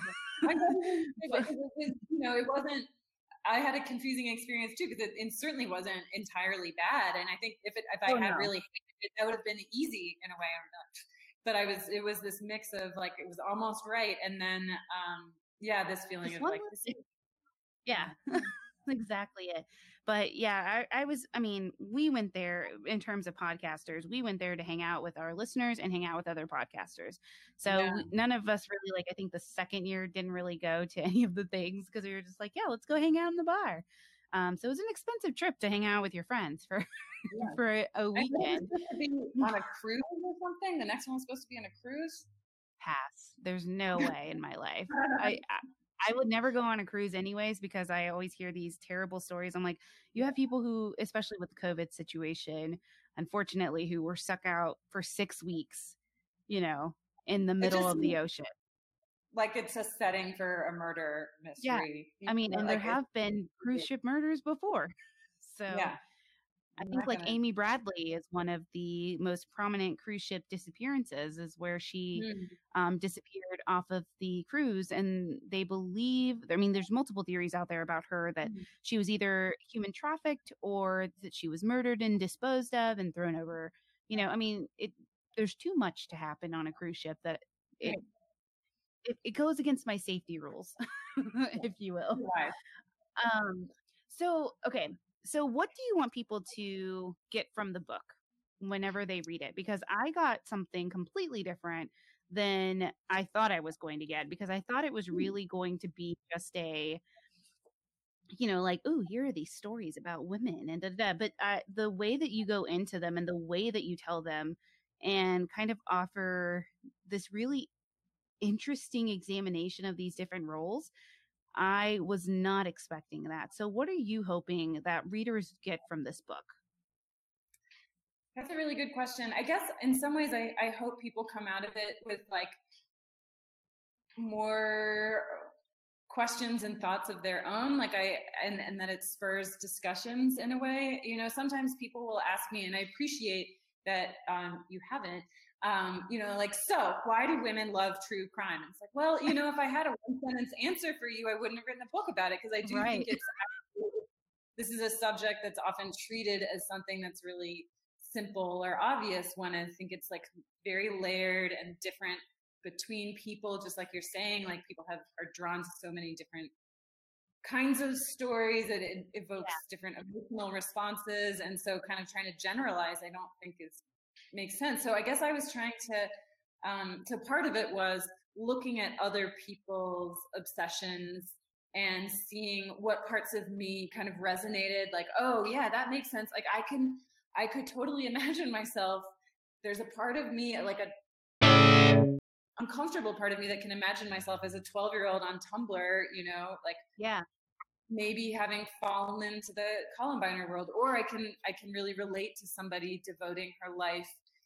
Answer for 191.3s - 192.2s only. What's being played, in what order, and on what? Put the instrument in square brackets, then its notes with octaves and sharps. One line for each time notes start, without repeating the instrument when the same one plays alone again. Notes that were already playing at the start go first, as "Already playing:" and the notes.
[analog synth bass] A2 [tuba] C#3 [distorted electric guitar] D5 E5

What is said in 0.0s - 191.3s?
you know it wasn't I had a confusing experience too because it, it, certainly wasn't entirely bad. And I think if it, if I oh, had no. really it, that would have been easy in a way. But I was it was this mix of like it was almost right, and then um yeah, this feeling of like this, yeah. exactly it. But yeah, I, I, was, I mean, we went there in terms of podcasters, we went there to hang out with our listeners and hang out with other podcasters. So yeah. we, none of us really, like, I think the second year didn't really go to any of the things because we were just like, yeah, let's go hang out in the bar. Um, so it was an expensive trip to hang out with your friends for yeah. for a weekend. on a cruise or something. The next one was supposed to be on a cruise. Pass. There's no way in my life. I, I would never go on a cruise anyways because I always hear these terrible stories. I'm like, you have people who, especially with the COVID situation, unfortunately, who were stuck out for six weeks, you know, in the middle of the ocean. Like it's a setting for a murder mystery. Yeah. I mean, and like there have been cruise ship murders before. So, yeah. I think like. Amy Bradley is one of the most prominent cruise ship disappearances, is where she mm. um, disappeared off of the cruise, and they believe. I mean, there's multiple theories out there about her that mm. she was either human trafficked or that she was murdered and disposed of and thrown over. You know, I mean, it. There's too much to happen on a cruise ship that it. Right. It, it goes against my safety rules, if you will. Right. Um, so, okay, so, what do you want people to get from the book whenever they read it? Because I got something completely different than I thought I was going to get because I thought it was hmm. really going to be just a you know like oh here are these stories about women and da, da, da. but uh, the way that you go into them and the way that you tell them and kind of offer this really interesting examination of these different roles I was not expecting that. So, what are you hoping that readers get from this book? That's a really good question. I guess in some ways, I, I hope people come out of it with like more questions and thoughts of their own like i and, and that it spurs discussions in a way you know sometimes people will ask me and i appreciate that um, you haven't um, you know, like, so why do women love true crime? And it's like, well, you know, if I had a one sentence answer for you, I wouldn't have written a book about it because I do right. think it's this is a subject that's often treated as something that's really simple or obvious when I think it's like very layered and different between people, just like you're saying, like people have are drawn to so many different kinds of stories that it evokes yeah. different emotional responses and so kind of trying to generalize i don't think is makes sense. So I guess I was trying to, um, so part of it was looking at other people's obsessions and seeing what parts of me kind of resonated like, oh yeah, that makes sense. Like I can, I could totally imagine myself. There's a part of me, like a